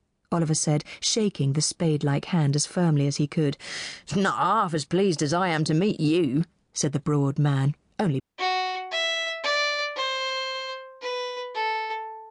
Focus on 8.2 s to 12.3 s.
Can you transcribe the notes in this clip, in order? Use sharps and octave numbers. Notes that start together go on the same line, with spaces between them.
F#4
E5
D5
C5
B4
A4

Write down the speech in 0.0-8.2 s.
Oliver said, shaking the spade-like hand as firmly as he could. Not half as pleased as I am to meet you, said the broad man, only